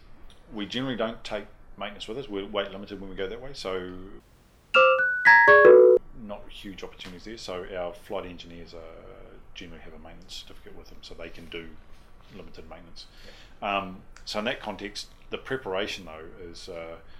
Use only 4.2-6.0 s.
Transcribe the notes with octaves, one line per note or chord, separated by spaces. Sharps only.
C5 D6 E6 F6 E7 F7
F#6
A#5 G#6 A#6 B6
G#4 D5 C#6 G#6
F4 F#4 A4 B4